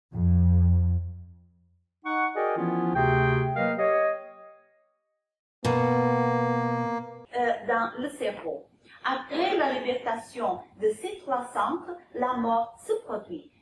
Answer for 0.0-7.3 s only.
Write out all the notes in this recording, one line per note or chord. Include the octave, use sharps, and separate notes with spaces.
F2
D#4 F#5 C#6
F#4 G#4 A#4 D5 D#5 G5
E3 F3 B3 C#4 E4 F4
D2 C3 F#4 G#4 G5
F#3 A#3 A#4 B4 D#5 F5
G4 C#5 D#5
B2 A#3 B3